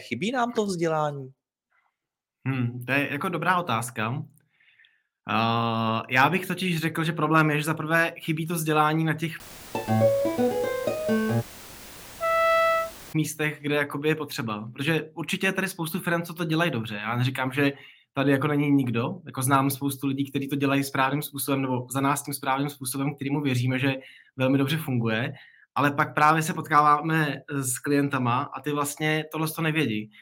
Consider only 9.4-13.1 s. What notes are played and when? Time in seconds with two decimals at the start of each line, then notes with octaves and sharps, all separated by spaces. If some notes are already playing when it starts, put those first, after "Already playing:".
9.75 A5
9.88 A2
10.01 C#5
10.25 E4
10.38 B3
10.51 G#4
10.63 C5
10.87 D#5
11.08 A3
11.29 A#2
12.22 E5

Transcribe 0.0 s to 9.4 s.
Chybí nám to vzdělání? Hmm, to je jako dobrá otázka. Uh, já bych totiž řekl, že problém je, že zaprvé chybí to vzdělání na těch